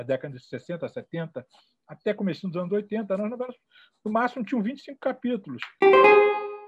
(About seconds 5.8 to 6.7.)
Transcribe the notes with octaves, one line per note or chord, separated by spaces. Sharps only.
G4
C5
G#4